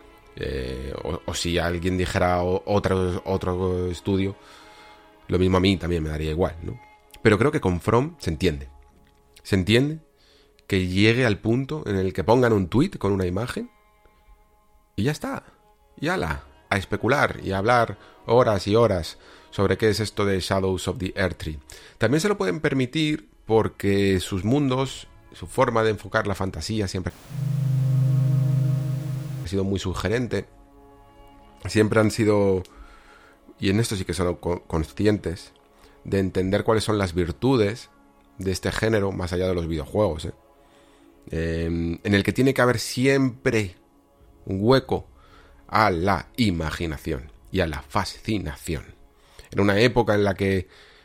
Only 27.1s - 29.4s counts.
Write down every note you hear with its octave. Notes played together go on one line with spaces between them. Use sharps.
C3 D#3